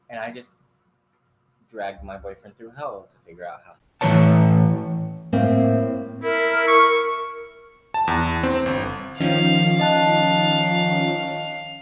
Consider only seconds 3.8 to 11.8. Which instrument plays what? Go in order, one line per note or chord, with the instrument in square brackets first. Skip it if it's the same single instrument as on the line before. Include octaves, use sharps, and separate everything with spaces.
[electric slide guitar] A2 E3 D#4 B4 C#5 A5
[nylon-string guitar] A2 A#3 C4
[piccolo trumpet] E4 [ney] A#4
[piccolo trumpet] C#6
[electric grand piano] A5
E2
C4
G1
[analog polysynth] D#3 F3 C#4 [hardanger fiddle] F5
[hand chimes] D#5 A5 F#6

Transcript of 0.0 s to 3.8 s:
and I just dragged my boyfriend through hell to figure out how